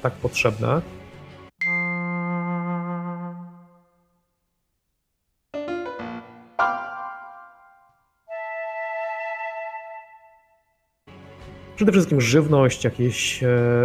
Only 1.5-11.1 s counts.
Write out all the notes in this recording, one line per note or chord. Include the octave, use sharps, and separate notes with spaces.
F3 C7
D4
F4
B4
A#1
F5 G5 B5 C6 D6 F6
E5 A5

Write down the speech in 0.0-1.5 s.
tak potrzebne.